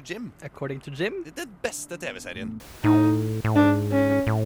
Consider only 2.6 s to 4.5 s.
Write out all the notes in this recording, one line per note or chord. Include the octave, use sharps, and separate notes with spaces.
A2 D#4
A2
G#2 D4
C#4
A2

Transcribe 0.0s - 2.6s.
to Jim. Jim. According to Jim. Den beste TV-serien.